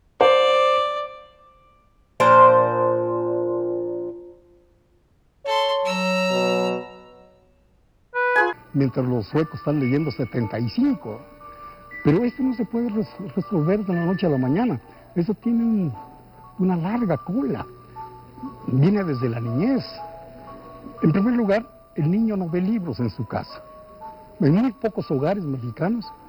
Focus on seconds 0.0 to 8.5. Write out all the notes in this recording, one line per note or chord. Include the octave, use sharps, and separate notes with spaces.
C5 D5
A#2 F3 D4 C5
A4 C#5 C6
F#3 A#5 E6
B2
B4
F4 G#4 G#5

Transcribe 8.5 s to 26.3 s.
mientras los suecos están leyendo 75. Pero esto no se puede res- resolver de la noche a la mañana. Eso tiene un- una larga cola. Viene desde la niñez. En primer lugar, el niño no ve libros en su casa. En muy pocos hogares mexicanos